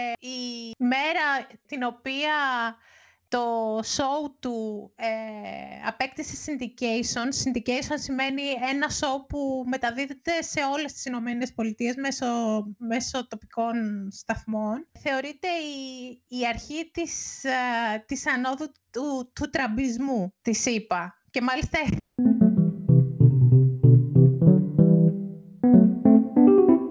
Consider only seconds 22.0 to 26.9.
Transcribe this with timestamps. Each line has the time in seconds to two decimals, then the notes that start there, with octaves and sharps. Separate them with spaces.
22.19 B3
22.25 A3 C4
22.41 F#3 A3
22.57 E3 G3
22.89 C3 E3
23.20 B2 D3
23.31 C3
23.41 B2
23.52 C3
23.84 B2 D3
24.15 C3 E3
24.42 E3
24.46 D3 F#3
24.79 E3 G3
25.64 B3
25.74 F#3 A3
26.05 A3 C4
26.36 B3 D4
26.47 G4
26.58 F#4
26.68 C4 E4